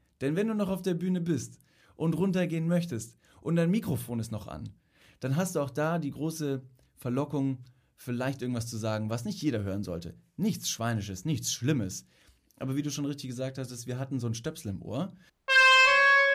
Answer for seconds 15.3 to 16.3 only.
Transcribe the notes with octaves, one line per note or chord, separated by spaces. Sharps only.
C5
C#5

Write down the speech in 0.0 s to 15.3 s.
Denn wenn du noch auf der Bühne bist und runtergehen möchtest und dein Mikrofon ist noch an, dann hast du auch da die große Verlockung, vielleicht irgendwas zu sagen, was nicht jeder hören sollte. Nichts Schweinisches, nichts Schlimmes. Aber wie du schon richtig gesagt hast, wir hatten so einen Stöpsel im Ohr